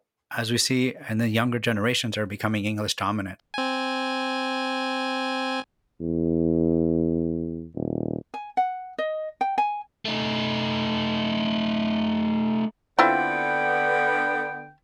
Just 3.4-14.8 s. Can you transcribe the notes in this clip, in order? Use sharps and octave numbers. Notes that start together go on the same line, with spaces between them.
C4 G#5
E2
D#1
G#5
F#5
D#5
G5
G#5
A3 D#4
D3 B3 C4 E4 F4 G5